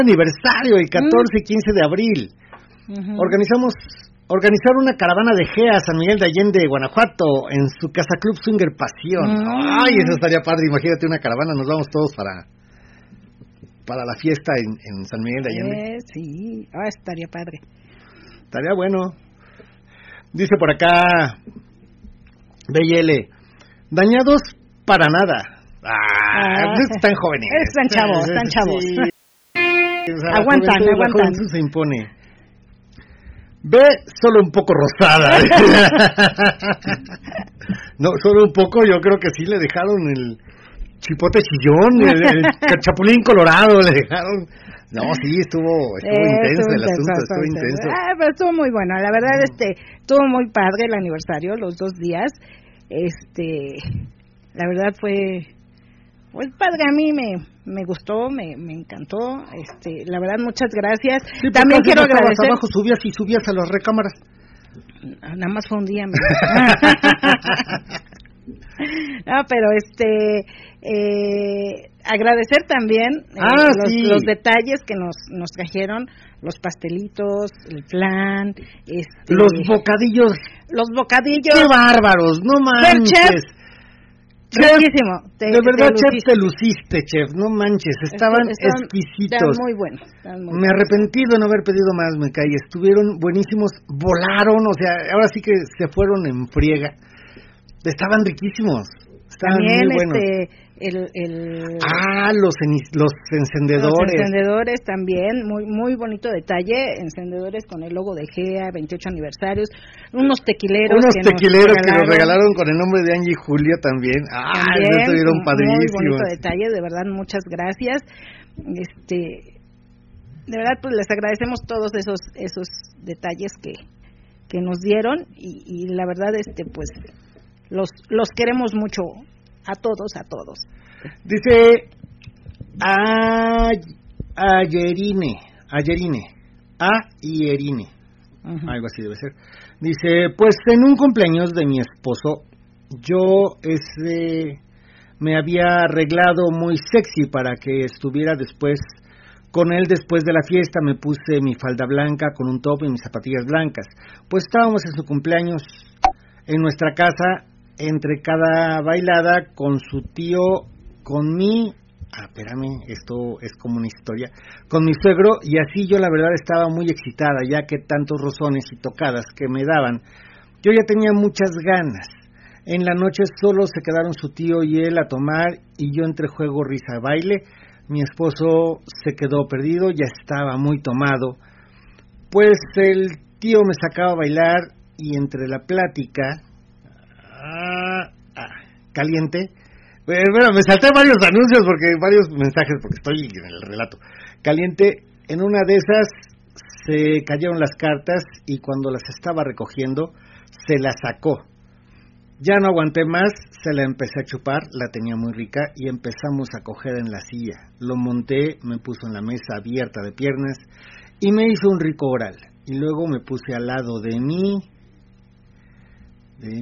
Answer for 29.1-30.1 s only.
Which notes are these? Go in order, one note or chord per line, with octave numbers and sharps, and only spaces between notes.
F4